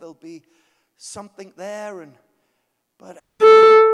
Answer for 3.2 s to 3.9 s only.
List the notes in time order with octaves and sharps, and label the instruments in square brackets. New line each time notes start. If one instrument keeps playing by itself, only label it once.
[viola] A4